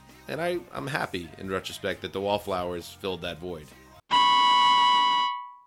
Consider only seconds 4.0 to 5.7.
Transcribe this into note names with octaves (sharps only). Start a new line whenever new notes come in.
B5 C#6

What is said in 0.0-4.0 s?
and I I'm happy in retrospect that the Wallflowers filled that void